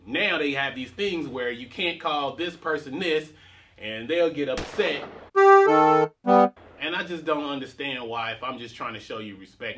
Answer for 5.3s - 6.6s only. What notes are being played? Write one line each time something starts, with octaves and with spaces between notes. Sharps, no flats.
G4
D#3 A4
G3 B3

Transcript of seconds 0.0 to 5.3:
Now they have these things where you can't call this person this, and they'll get upset.